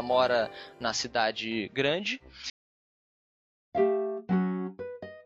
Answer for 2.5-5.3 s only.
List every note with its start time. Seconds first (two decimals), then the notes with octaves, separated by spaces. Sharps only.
3.75 A3 G4 E5 F5
4.29 F#3 C#4 F#4
4.79 B4
5.02 D#5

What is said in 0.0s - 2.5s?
mora na cidade grande